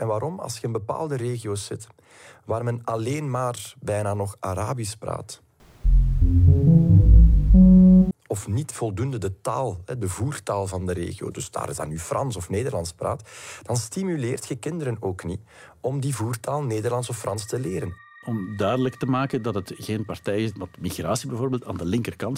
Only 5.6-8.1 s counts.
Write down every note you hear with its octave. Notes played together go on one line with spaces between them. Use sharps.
F1
F2
C#3
E3
G2
A1
G1
F#3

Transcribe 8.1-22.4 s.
of niet voldoende de taal, de voertaal van de regio, dus daar is dan nu Frans of Nederlands praat, dan stimuleert je kinderen ook niet om die voertaal Nederlands of Frans te leren. Om duidelijk te maken dat het geen partij is dat migratie bijvoorbeeld aan de linkerkant